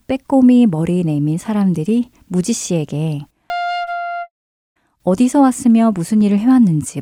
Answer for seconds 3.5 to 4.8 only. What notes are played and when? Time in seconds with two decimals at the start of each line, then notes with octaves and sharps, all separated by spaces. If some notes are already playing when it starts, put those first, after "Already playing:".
Already playing: F5
3.87 F5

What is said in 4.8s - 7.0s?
어디서 왔으며 무슨 일을 해왔는지